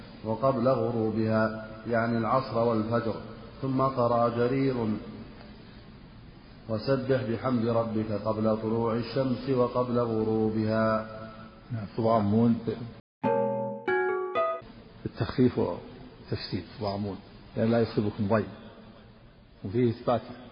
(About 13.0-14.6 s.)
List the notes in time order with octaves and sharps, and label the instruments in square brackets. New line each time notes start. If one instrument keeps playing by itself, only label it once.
[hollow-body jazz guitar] B2 G#3 A#3 [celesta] A#4 C#5 A5
[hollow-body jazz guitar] F#4 [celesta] G#5 F6 G#6
[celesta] G#4
[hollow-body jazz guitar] B4 E5 [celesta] D#6